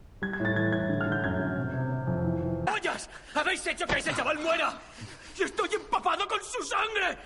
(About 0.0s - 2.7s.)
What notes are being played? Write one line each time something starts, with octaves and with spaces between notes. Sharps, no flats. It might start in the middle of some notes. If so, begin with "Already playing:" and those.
G3 G#6
G#6
A2
A6
E3 G#6
A2 G#6
D3
F6
D3
G6
F#2 G#6
D3
C3
C3
C3
F2
E3
E3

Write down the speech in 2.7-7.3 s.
¡Gilipollas! ¡Habéis hecho que ese chaval muera! ¡Y estoy empapado con su sangre!